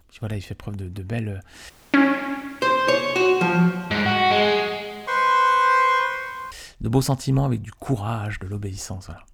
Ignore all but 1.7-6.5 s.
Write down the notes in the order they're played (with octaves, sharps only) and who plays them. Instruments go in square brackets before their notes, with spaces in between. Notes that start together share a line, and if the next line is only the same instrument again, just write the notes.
[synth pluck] C#4
[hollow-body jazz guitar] C5
C#5
F#4
F3
[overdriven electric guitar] G#2
F#4
G#3
[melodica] B4 C5 C6 C#6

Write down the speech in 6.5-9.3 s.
de beaux sentiments avec du courage, de l'obéissance.